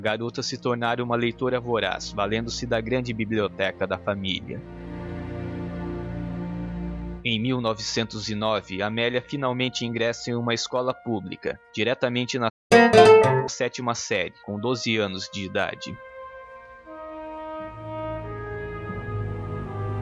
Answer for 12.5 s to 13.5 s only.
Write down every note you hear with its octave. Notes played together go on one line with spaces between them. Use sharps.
A#3 B3
A3 F4
A4
C3